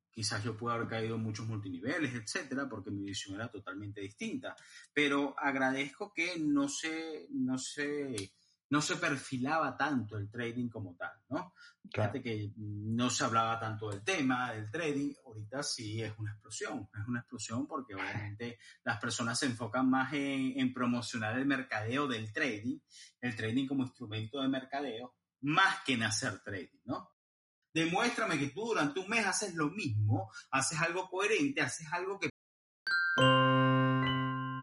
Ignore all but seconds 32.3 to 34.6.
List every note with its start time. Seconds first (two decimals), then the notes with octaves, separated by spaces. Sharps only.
32.87 F6 G6
33.18 C3 C5 C6 F7 G7
34.03 B6 F#7